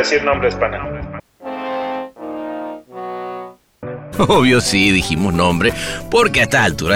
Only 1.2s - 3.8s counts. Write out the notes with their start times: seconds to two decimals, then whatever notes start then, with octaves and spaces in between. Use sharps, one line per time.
1.42 G#2 F3 A3 C4
2.16 A#2 F3 A#3 D#4
2.89 B2 F#3 B3